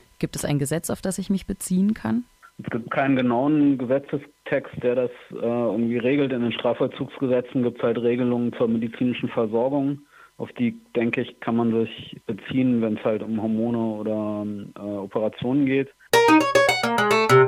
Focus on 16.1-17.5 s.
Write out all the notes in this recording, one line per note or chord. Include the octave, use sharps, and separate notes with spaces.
A#4
D#4
C#5
C#5
F#5
A#3
G#3
A3
C3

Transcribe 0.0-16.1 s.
gibt es ein Gesetz, auf das ich mich beziehen kann? Es gibt keinen genauen Gesetzestext, der das äh, irgendwie regelt. In den Strafvollzugsgesetzen gibt es halt Regelungen zur medizinischen Versorgung. Auf die, denke ich, kann man sich beziehen, wenn es halt um Hormone oder äh, Operationen geht